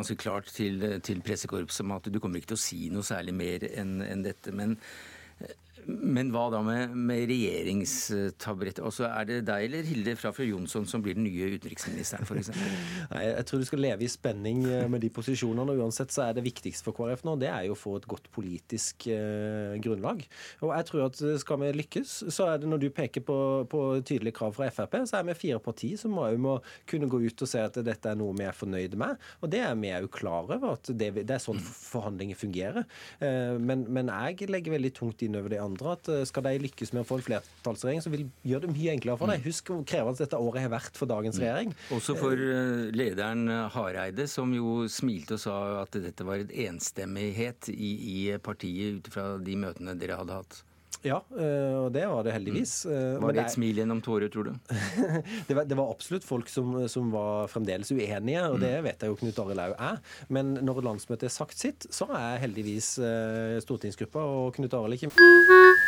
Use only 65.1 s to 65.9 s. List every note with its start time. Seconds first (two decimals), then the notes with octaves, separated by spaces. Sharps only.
65.18 F4 G#6
65.49 F#4
65.64 A6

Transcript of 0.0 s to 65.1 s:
ganske klart til, til pressekorpset om at du kommer ikke til å si noe særlig mer enn en dette. men men hva da med, med regjeringstaburetter? Altså, er det deg eller Hilde Frafjord Jonsson som blir den nye utenriksministeren, f.eks.? Nei, jeg tror du skal leve i spenning eh, med de posisjonene. og Uansett så er det viktigste for KrF nå det er jo å få et godt politisk eh, grunnlag. Og jeg tror at Skal vi lykkes, så er det når du peker på, på tydelige krav fra Frp, så er vi fire partier som må, må kunne gå ut og se at dette er noe vi er fornøyd med. Og det er vi òg klar over, at det, det, er sånn forhandlinger fungerer. Eh, men, men jeg legger veldig tungt inn over det andre andre at eh, skal de lykkes med å få en flertallsregjering, så vil gjøre det mye enklere for dem. Mm. Husk hvor krevende dette året har vært for dagens mm. regjering. Også for eh, lederen Hareide, som jo smilte og sa at dette var et enstemmighet i, i partiet ut fra de møtene dere hadde hatt. Ja, eh, og det var det heldigvis. Mm. Eh, var det et smil gjennom tårer, tror du? det, var, det, var, absolutt folk som, som, var fremdeles uenige, og det mm. vet jeg jo Knut Arild Lau er. Men når landsmøtet har sagt sitt, så er heldigvis eh, stortingsgruppa og Knut Arild ikke